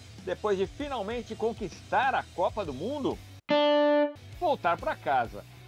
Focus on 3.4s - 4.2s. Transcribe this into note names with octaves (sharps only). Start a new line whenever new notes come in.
D4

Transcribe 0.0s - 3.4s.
depois de finalmente conquistar a Copa do Mundo?